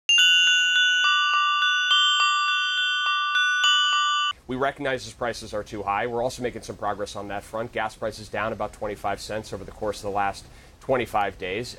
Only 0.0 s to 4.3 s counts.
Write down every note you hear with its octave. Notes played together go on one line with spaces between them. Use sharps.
F7
F#6 F#7
F#6
F#6
D6
D6
F#6
D6 G7
D6
F#6
F#6
D6
F#6
D6 F#7
D6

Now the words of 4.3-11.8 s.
We recognize his prices are too high. We're also making some progress on that front. Gas prices down about 25 cents over the course of the last 25 days.